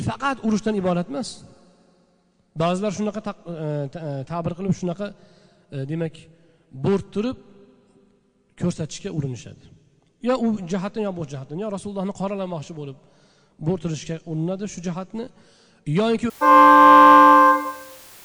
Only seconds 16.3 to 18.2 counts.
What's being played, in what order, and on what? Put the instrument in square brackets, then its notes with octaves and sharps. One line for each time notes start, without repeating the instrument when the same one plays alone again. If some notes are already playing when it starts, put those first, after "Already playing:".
[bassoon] D4 [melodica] C5